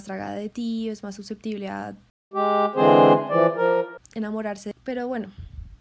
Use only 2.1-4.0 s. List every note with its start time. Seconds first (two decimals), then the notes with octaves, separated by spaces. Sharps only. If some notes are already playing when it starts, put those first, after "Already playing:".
2.34 G#3 G4
2.76 D3 E3 G#3 C4 G#4 C5
3.29 E3 F3 D5
3.57 F3 A#4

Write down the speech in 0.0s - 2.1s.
tragada de ti, es más susceptible a